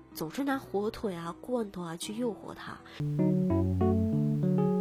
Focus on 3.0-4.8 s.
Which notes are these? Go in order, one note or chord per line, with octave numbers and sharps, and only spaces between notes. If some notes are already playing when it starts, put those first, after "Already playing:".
Already playing: D3
F#3 D#4
F#2 E4
A3 F#4
D3
F#3
G#4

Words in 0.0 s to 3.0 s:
总是拿火腿啊、罐头啊去诱惑它，